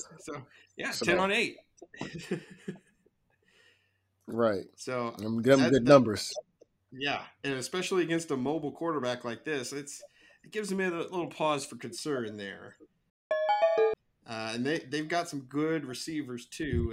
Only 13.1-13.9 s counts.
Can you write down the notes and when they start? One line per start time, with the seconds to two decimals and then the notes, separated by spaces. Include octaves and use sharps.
13.31 D#5
13.49 G#5
13.62 E5
13.78 A4